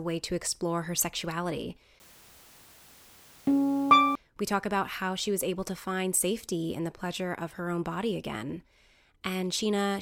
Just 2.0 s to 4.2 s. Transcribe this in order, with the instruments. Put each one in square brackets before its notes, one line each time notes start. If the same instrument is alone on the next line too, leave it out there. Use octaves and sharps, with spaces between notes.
[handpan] C#4
[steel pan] D6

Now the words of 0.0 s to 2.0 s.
way to explore her sexuality.